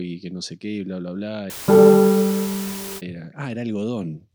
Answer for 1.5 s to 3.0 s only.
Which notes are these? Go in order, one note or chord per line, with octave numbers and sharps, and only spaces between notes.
G3 A4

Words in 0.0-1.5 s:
y que no sé qué, y bla, bla, bla.